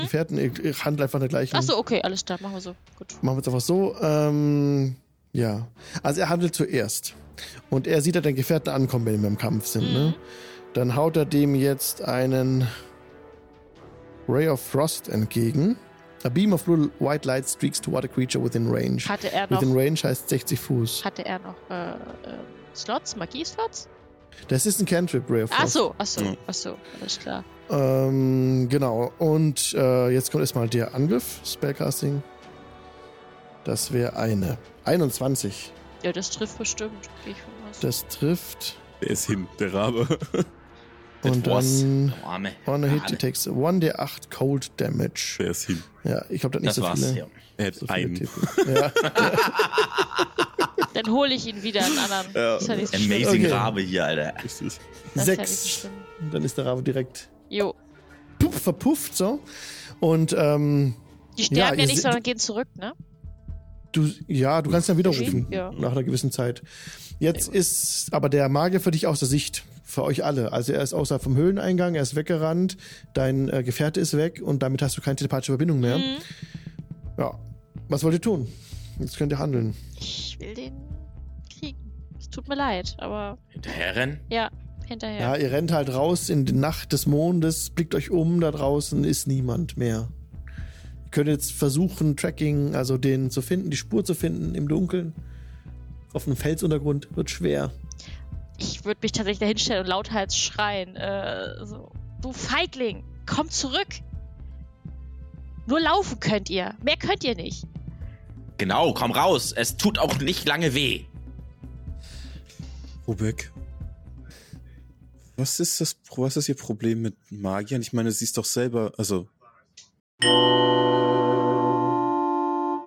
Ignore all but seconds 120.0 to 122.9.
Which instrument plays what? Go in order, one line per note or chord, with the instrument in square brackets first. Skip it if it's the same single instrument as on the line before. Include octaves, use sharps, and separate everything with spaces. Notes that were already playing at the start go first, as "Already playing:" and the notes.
[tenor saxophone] B2 [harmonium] D4 F4 [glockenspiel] A#6 F#7 G7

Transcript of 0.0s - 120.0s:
Gefährten. Ich, ich handle einfach eine gleiche. Achso, okay, alles klar, machen wir so. Gut. Machen wir es einfach so. Ähm, ja. Also er handelt zuerst. Und er sieht ja den Gefährten ankommen, wenn wir im Kampf sind. Ne? Dann haut er dem jetzt einen Ray of Frost entgegen. A beam of blue white light streaks toward a creature within range. Hatte er noch, Within range heißt 60 Fuß. hatte er noch äh, äh, Slots, Magieslots? Das ist ein Cantrip, Ray of Frost. Achso, achso, Ja. achso, alles klar. Ähm, genau. Und äh, jetzt kommt erstmal der Angriff, Spellcasting. Das wäre eine. 21. Ja, das trifft bestimmt. Gehe ich. Das trifft. Der ist hin, der Rabe. Und dann Arme. on a hit, it takes 1d8 cold damage. Der ist hin. Ja, ich glaube, das Das nicht so war's. viele. Ja. Er hat So viele einen. Ja. Dann hole ich ihn wieder einen anderen. Ja. Das ist ja nicht so schlimm. Amazing Okay. Rabe hier, Alter. Das ist ja nicht so Sechs. schlimm. Dann ist der Rabe direkt Jo. puff, verpufft so. Und ähm, Die sterben ja, ihr nicht, sondern gehen zurück, ne? Du, ja, du kannst dann widerrufen Ja. nach einer gewissen Zeit. Jetzt ist aber der Magier für dich außer Sicht. Für euch alle. Also er ist außerhalb vom Höhleneingang, er ist weggerannt, dein äh, Gefährte ist weg und damit hast du keine telepathische Verbindung mehr. Mhm. Ja. Was wollt ihr tun? Jetzt könnt ihr handeln. Ich will den kriegen. Es tut mir leid, aber Hinterher rennen? ja, hinterher. Ja, ihr rennt halt raus in die Nacht des Mondes, blickt euch um, da draußen ist niemand mehr. Ihr könnt jetzt versuchen, Tracking, also den zu finden, die Spur zu finden im Dunkeln. Auf einem Felsuntergrund wird schwer. Ich würde mich tatsächlich dahinstellen und lauthals schreien. Äh, so, du Feigling, komm zurück! Nur laufen könnt ihr. Mehr könnt ihr nicht. Genau, komm raus. Es tut auch nicht lange weh. Rubek. Was ist das, was ist ihr Problem mit Magiern? Ich meine, sie ist doch selber, also,